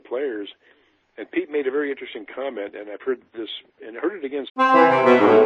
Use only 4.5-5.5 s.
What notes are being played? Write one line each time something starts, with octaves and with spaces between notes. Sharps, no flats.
C4
E3
C3
B2
G#2
A2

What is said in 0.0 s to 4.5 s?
players. And Pete made a very interesting comment, and I've heard this, and heard it again